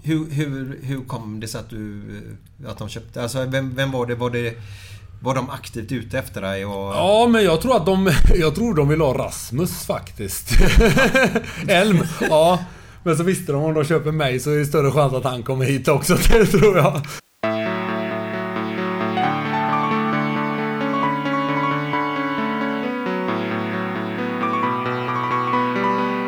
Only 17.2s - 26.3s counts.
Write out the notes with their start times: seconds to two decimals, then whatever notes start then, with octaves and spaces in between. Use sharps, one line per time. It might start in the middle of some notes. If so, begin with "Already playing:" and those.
17.43 A2 E5
17.66 F#3
17.88 A2
18.11 A2
18.33 F#3
18.56 A2
18.78 F#3
19.01 A2
19.17 F#5
19.23 D3 G5
19.45 A3
19.53 A5
19.68 D3 D6
19.83 C#6
19.91 A3
20.13 D3
20.36 D3
20.58 A3
20.81 C#4
20.93 C#6
21.03 D3 B5
21.25 C#4
21.33 C#6
21.48 D3
21.57 B5
21.63 C#6
21.71 D3
21.93 D3 B5
22.16 C#4
22.38 A3
22.61 C#4
22.83 B3
23.06 F#3
23.28 A2
23.51 A2
23.73 F#3
23.95 A2
24.18 B3
24.41 A2 D6
24.53 C#6
24.63 B2 B5
24.85 B2
25.08 B2 D6
25.16 C#6
25.24 B5
25.31 B2 C#6
25.47 C#6
25.53 B3 B5
25.76 G3
25.84 B5
25.98 B3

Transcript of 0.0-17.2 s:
Hur, hur, hur kom det sig att du... Att de köpte... Alltså vem, vem var det? Var det... Var de aktivt ute efter dig och... Ja, men jag tror att de... Jag tror de vill ha Rasmus faktiskt. Elm. Ja. Men så visste de om de köper mig så är det större chans att han kommer hit också, det tror jag.